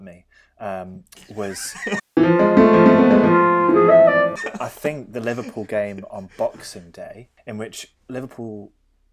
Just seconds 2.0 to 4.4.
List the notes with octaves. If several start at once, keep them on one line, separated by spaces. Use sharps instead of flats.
E3
F3 F4
G#3
A3
F3
A3
B3
G#3
F3 F4
E3
F3 G#4
E5
D5